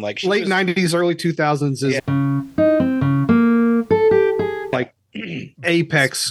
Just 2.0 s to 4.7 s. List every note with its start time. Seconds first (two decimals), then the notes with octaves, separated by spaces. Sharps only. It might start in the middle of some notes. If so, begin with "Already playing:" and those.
2.08 C#3
2.58 D#4
2.80 C4
3.01 C#3
3.29 A#3
3.91 A4
4.11 G4
4.39 G#4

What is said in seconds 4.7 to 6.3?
like apex.